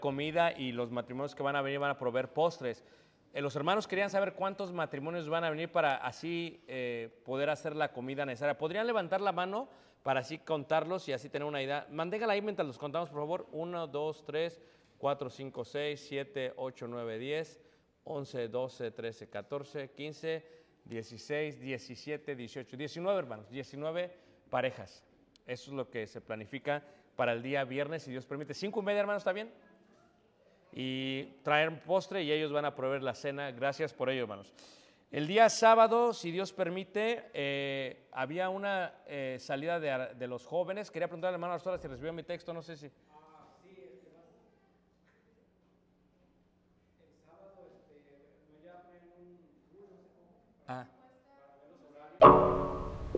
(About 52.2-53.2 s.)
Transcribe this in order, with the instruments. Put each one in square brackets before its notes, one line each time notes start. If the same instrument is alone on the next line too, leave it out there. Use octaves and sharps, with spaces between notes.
[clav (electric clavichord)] F#2 B2 D3 C#5 D#5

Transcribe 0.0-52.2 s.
comida y los matrimonios que van a venir van a proveer postres. Eh, los hermanos querían saber cuántos matrimonios van a venir para así poder hacer la comida necesaria. ¿Podrían levantar la mano para así contarlos y así tener una idea? Manténgala ahí mientras los contamos, por favor. 1, 2, 3, 4, 5, 6, 7, 8, 9, 10, 11, 12, 13, 14, 15, 16, 17, 18, 19 hermanos, 19 parejas. Eso es lo que se planifica para el día viernes, si Dios permite. ¿Cinco y media, hermanos, está bien? y traer postre y ellos van a proveer la cena. Gracias por ello, hermanos. El día sábado, si Dios permite, eh, había una eh, salida de, los jóvenes. Quería preguntarle al hermano Arzola si recibió mi texto, no sé si. Ah.